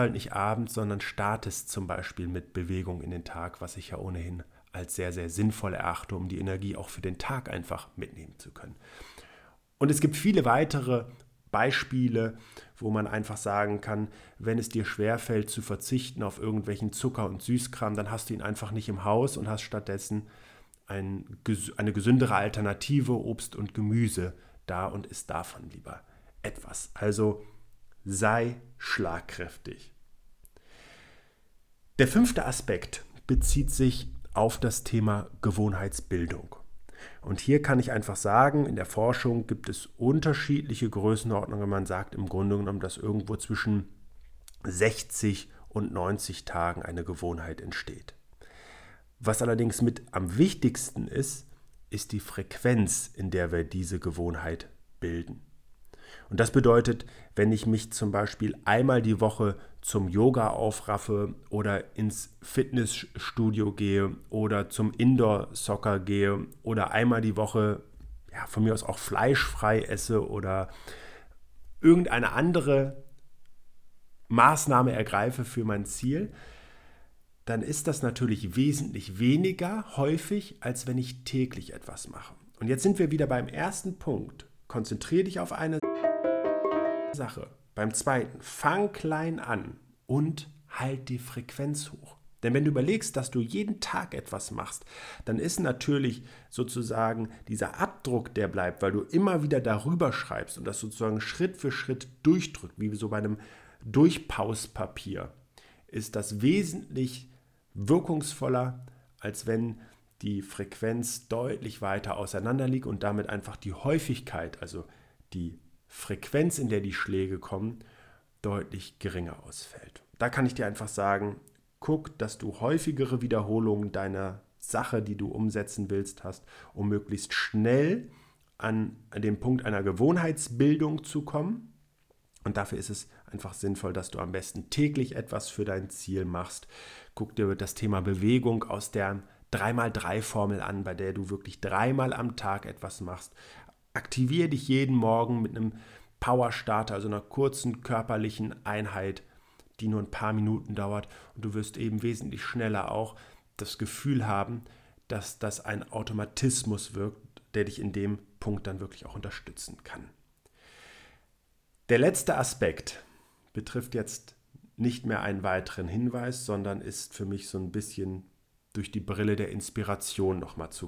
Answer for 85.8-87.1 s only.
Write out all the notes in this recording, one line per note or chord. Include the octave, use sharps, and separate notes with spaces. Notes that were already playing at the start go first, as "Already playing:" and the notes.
E4 G4
D#4 E5
E4 C5
D#4 G4
G4
D#4
E4
E5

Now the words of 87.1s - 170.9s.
Sache. Beim zweiten, fang klein an und halt die Frequenz hoch. Denn wenn du überlegst, dass du jeden Tag etwas machst, dann ist natürlich sozusagen dieser Abdruck, der bleibt, weil du immer wieder darüber schreibst und das sozusagen Schritt für Schritt durchdrückt, wie so bei einem Durchpauspapier, ist das wesentlich wirkungsvoller, als wenn die Frequenz deutlich weiter auseinander liegt und damit einfach die Häufigkeit, also die Frequenz, in der die Schläge kommen, deutlich geringer ausfällt. Da kann ich dir einfach sagen, guck, dass du häufigere Wiederholungen deiner Sache, die du umsetzen willst, hast, um möglichst schnell an, den Punkt einer Gewohnheitsbildung zu kommen. Und dafür ist es einfach sinnvoll, dass du am besten täglich etwas für dein Ziel machst. Guck dir das Thema Bewegung aus der 3x3-Formel an, bei der du wirklich dreimal am Tag etwas machst. Aktiviere dich jeden Morgen mit einem Power Starter, also einer kurzen körperlichen Einheit die nur ein paar Minuten dauert und du wirst eben wesentlich schneller auch das Gefühl haben, dass das ein Automatismus wirkt, der dich in dem Punkt dann wirklich auch unterstützen kann. Der letzte Aspekt betrifft jetzt nicht mehr einen weiteren Hinweis, sondern ist für mich so ein bisschen durch die Brille der Inspiration nochmal zu